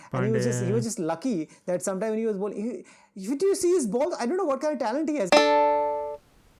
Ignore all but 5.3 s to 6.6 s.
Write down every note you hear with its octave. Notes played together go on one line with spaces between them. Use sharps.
D4 A4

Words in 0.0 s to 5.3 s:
And he was just he was just lucky that sometime when he was bowling he, if you see his balls I don't know what kind of talent he has.